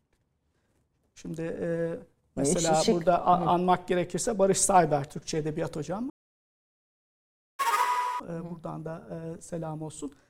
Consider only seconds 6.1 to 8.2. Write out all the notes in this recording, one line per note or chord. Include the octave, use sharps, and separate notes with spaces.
C#6
A#5
D#6
B5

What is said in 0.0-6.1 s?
Şimdi e, mesela Şişik. burada a, anmak gerekirse Barış Sayber Türkçe Edebiyat Hocam.